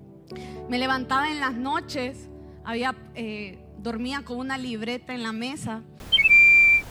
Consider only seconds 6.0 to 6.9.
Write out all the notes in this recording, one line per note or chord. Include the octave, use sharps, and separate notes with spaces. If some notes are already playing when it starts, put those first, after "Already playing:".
G7
C#7
E7
D7